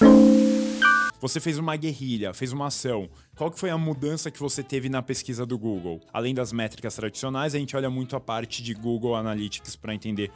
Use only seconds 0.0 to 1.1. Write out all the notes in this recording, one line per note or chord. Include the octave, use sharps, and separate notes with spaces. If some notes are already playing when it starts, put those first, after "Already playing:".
A3 C#4 D#4 C5
D6 F#6 G6